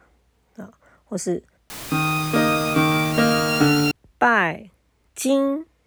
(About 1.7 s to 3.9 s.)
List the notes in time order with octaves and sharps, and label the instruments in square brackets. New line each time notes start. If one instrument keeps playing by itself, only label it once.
[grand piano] D#3 [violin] D#6
[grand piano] A#3 D#4 [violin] D#6
[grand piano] D#3 [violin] D6
[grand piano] A#3 D#4 [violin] F6
[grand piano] D3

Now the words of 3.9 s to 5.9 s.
拜经